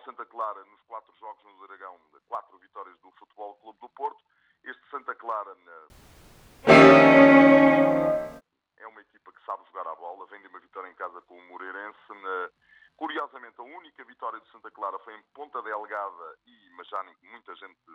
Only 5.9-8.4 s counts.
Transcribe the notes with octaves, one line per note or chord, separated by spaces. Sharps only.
D#3 F3 A#3 C#4 D4 G4 E5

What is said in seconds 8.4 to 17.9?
é uma equipa que sabe jogar a bola, vem de uma vitória em casa com o Moreirense. Curiosamente, a única vitória do Santa Clara foi em Ponta Delgada, e, mas já muita gente